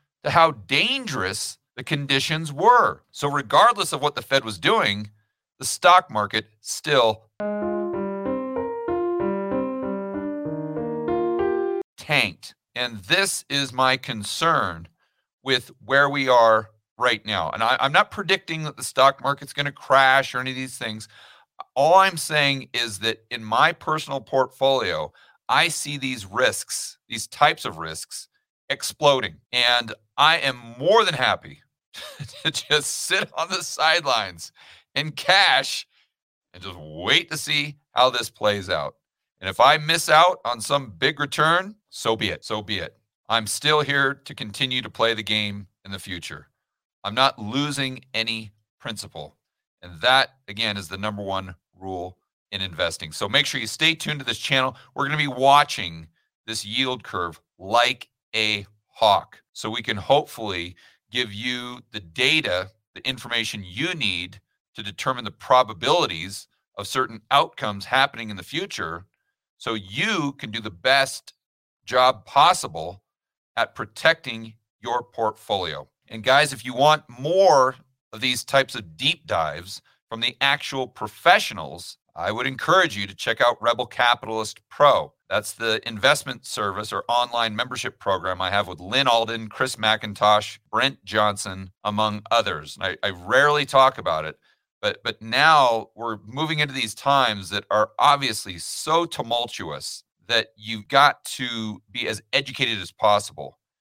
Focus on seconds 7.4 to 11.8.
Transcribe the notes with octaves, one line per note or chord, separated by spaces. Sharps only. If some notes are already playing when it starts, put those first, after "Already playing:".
Already playing: G#3
F4
G3
C4
A#4
F4
G3
C4
G3
D4
D#3
A#3
F4
G4